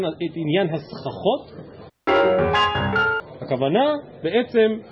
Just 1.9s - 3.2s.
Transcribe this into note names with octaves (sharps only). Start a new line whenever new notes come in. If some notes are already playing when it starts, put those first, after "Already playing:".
E4 F4 G4 A#4 C#5 F5
F#3
E2
G#5 C6 D#6 G#6 B6 F7
C2 G#6
A4 F6